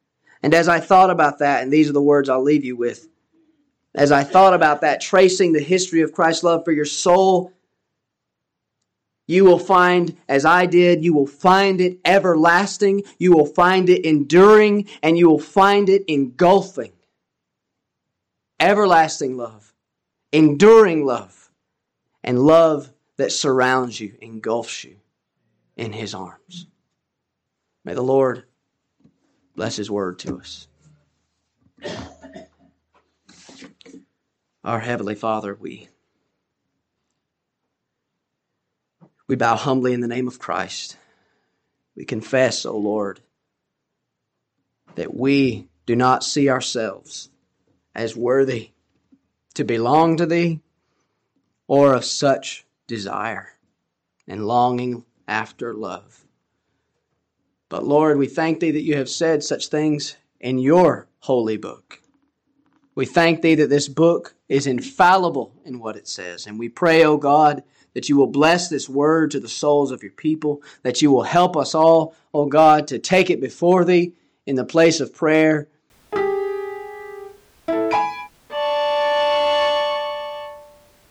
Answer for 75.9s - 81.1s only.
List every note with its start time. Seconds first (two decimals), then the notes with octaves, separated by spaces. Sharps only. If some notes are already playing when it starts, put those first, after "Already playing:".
76.12 G4 G#4
77.68 E4 A4
77.91 G#5 B5 D7
78.52 D5 A5 C#6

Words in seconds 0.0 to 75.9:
And as I thought about that, and these are the words I'll leave you with, as I thought about that, tracing the history of Christ's love for your soul, you will find, as I did, you will find it everlasting, you will find it enduring, and you will find it engulfing. Everlasting love, enduring love, and love that surrounds you, engulfs you in His arms. May the Lord bless His word to us. Our Heavenly Father, we, we bow humbly in the name of Christ. We confess, O Lord, that we do not see ourselves as worthy to belong to Thee or of such desire and longing after love. But Lord, we thank Thee that you have said such things in your holy book. We thank Thee that this book is infallible in what it says. And we pray, O oh God, that you will bless this word to the souls of your people, that you will help us all, O oh God, to take it before Thee in the place of prayer,